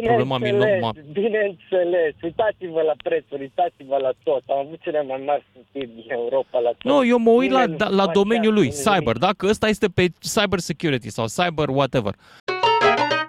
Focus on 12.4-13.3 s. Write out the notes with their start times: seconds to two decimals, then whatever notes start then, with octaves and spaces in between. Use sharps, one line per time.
12.48 F#4
12.63 A4 A#5
12.81 A#3 G#4 E5 G5
12.97 D4 G#5 A#5
13.11 D#4 D#5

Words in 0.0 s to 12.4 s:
Problema minoră. Bineînțeles, uitați-vă la prețuri, uitați-vă la tot. Am avut cele mai mari scutiri din Europa la tot. Nu, eu mă uit la, da, la domeniul lui, cyber, dacă ăsta este pe cyber security sau cyber whatever.